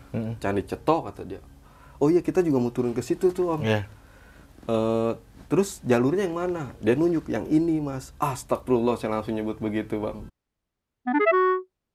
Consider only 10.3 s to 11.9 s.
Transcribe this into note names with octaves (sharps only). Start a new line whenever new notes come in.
B3
D4
G#4
E5
F#4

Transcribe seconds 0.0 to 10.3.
Mm. candi cetok kata dia. Oh iya kita juga mau turun ke situ tuh om. Iya. Eh, terus jalurnya yang mana? Dia nunjuk yang ini mas. Astagfirullah saya langsung nyebut begitu bang.